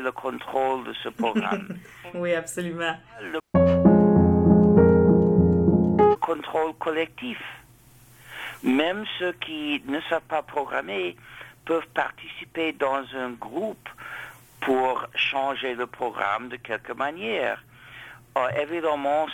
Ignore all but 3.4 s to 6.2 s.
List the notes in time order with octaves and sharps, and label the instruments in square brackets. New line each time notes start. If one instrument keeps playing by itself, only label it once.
[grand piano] F2 C#5
F3 G#3
F2
F3 G#3
F2 A#4
F3 G#3
F2
F3
G#3
G#4